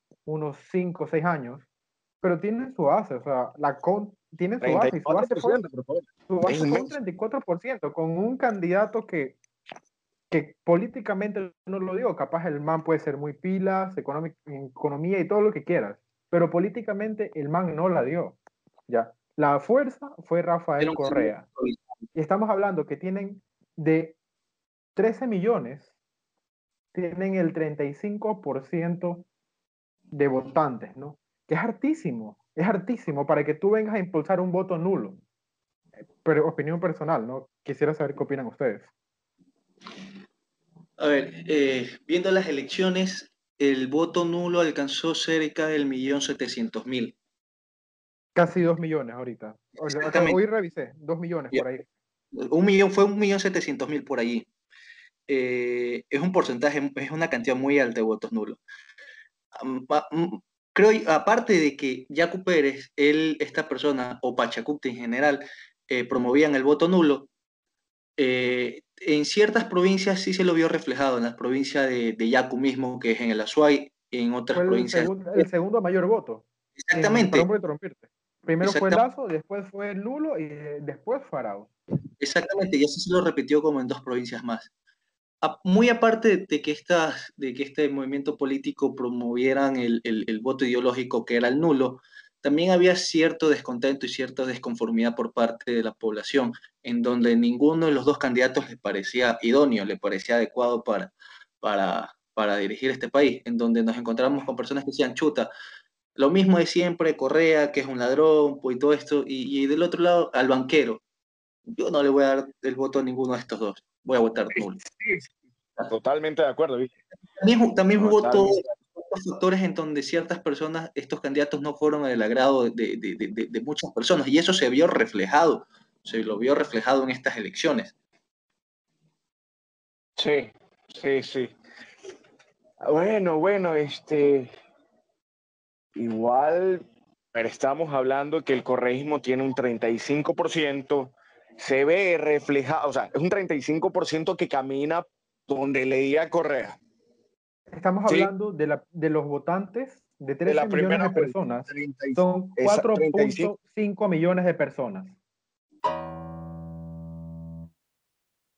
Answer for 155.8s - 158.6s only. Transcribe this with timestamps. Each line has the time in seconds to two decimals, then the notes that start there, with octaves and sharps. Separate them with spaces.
155.84 E2 C#5 D#5 A#5 B5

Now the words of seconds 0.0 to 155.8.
unos 5 o 6 años, pero tiene su base, o sea, la tiene su base, y su base fue, su base fue un 34%, con un candidato que que políticamente no lo digo, capaz el man puede ser muy pilas, economía y todo lo que quieras, pero políticamente el man no la dio. Ya. La fuerza fue Rafael Correa. Estamos hablando que tienen de 13 millones, tienen el 35% de votantes, ¿no? Que es hartísimo, es hartísimo para que tú vengas a impulsar un voto nulo. Pero opinión personal, ¿no? Quisiera saber qué opinan ustedes. A ver, eh, viendo las elecciones, el voto nulo alcanzó cerca del millón setecientos mil. Casi dos millones ahorita. Hoy revisé, dos millones por ahí. Un millón, fue un millón setecientos mil por allí. Eh, es un porcentaje, es una cantidad muy alta de votos nulos. Creo, aparte de que Yacu Pérez, él, esta persona, o Pachacuti en general, eh, promovían el voto nulo, eh, en ciertas provincias sí se lo vio reflejado, en la provincia de, de Yacu mismo, que es en el Azuay, en otras fue el provincias. Segundo, el segundo mayor voto. Exactamente. Primero fue Lazo, después fue Lulo y después fue Exactamente, y así se lo repitió como en dos provincias más. Muy aparte de que, estas, de que este movimiento político promovieran el, el, el voto ideológico que era el nulo, también había cierto descontento y cierta desconformidad por parte de la población, en donde ninguno de los dos candidatos le parecía idóneo, le parecía adecuado para, para, para dirigir este país, en donde nos encontramos con personas que decían, chuta, Lo mismo de siempre, Correa, que es un ladrón, pues, y todo esto, y, del otro lado, al banquero. Yo no le voy a dar el voto a ninguno de estos dos. Voy a votar nulo. totalmente de acuerdo, También, también hubo todos factores en donde ciertas personas, estos candidatos no fueron del agrado de, de, de, muchas personas, y eso se vio reflejado, se lo vio reflejado en estas elecciones. Sí, sí, sí. Bueno, bueno, este, igual, pero estamos hablando que el correísmo tiene un 35%, se ve reflejado, o sea, es un 35% que camina donde leía Correa. Estamos hablando de, la, de los votantes de 13 millones de personas. Son 4.5 millones de personas